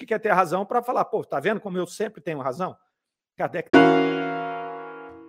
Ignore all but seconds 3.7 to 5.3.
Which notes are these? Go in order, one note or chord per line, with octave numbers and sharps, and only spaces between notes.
E3 C#4 F#4 A#4 F5 F#6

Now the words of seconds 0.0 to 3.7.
que quer ter razão para falar, pô, tá vendo como eu sempre tenho razão? Kardec